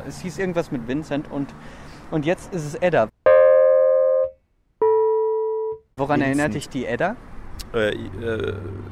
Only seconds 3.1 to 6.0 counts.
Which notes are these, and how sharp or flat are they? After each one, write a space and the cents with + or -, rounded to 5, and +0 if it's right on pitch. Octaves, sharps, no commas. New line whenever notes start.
C5 +10 D#5 -35
A4 +0 B5 -35